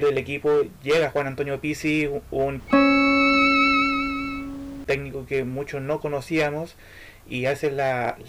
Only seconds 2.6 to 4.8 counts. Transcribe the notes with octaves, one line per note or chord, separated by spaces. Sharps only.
C#4 E6 C#7